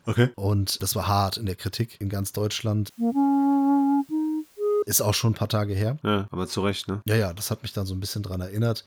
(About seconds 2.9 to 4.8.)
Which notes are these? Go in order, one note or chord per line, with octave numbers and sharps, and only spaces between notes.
A#3
C#4
D#4
G#4